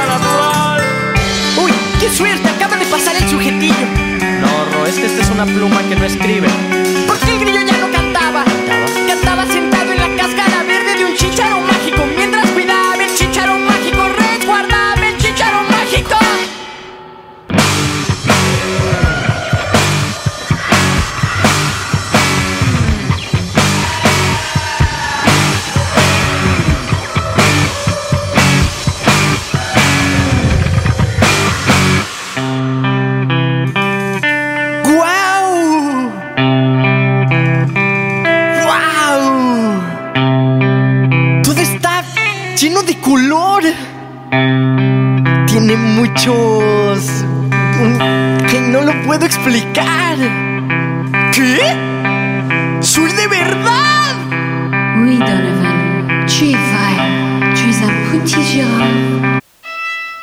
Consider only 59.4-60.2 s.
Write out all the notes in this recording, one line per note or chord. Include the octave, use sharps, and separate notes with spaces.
E5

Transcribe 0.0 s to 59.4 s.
natural. ¡Uy, qué suerte! Acaba de pasar el sujetillo. No, Ro, es que esta es una pluma que no escribe. ¿Por qué el grillo ya no cantaba? Cantaba sentado en la cáscara verde de un chícharo mágico